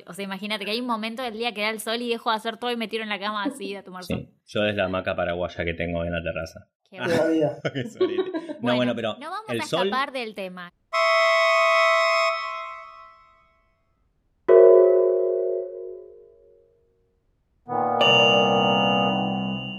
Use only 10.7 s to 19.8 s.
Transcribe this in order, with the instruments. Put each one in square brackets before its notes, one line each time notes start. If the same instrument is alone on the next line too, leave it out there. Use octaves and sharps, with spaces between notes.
[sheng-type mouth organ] E5 C6 C#6 D#6
[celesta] F#4 G#4 A#4 C5 C#5 E5
[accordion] A#2 D#3 B3
[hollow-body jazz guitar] C2 D5 [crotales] F7 F#7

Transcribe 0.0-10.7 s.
O sea, imagínate que hay un momento del día que da el sol y dejo de hacer todo y me tiro en la cama así a tomar sol. Sí, yo es la hamaca paraguaya que tengo en la terraza. Qué bueno. no, bueno, pero no vamos el a sol, escapar del tema.